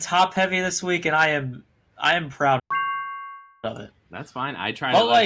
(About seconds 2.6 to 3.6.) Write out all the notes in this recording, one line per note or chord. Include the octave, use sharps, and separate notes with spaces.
C#6 G6 C7 F7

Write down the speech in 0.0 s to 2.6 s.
top heavy this week, and I am I am proud